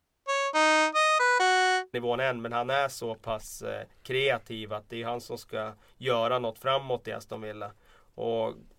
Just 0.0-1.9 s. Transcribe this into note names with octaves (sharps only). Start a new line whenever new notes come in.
C#5
D#4
D#5
B4
F#4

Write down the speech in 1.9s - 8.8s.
nivån än men han är så pass eh, kreativ att det är han som ska göra något framåt i Aston Villa. Och